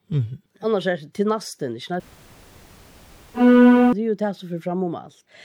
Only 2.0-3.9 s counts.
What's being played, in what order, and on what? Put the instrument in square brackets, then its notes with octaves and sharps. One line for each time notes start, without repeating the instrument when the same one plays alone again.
[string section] B3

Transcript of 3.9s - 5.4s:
Det är ju det som för fram om allt.